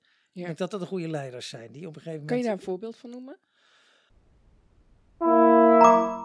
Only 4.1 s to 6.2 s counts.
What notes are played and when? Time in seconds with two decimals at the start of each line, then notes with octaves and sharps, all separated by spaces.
5.23 A#3 E4
5.81 A#5 D6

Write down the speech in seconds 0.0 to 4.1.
Ja. Ik denk dat dat de goede leiders zijn. Die op een gegeven Kan je moment... daar een voorbeeld van noemen?